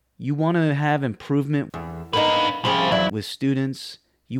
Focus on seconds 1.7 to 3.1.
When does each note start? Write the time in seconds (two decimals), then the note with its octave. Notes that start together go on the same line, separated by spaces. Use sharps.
1.74 E2
2.13 A#3 B3 D4 D#4 B4
2.65 C3 F3 G3 C#4 G#4
2.92 E2 F#3 E4 D5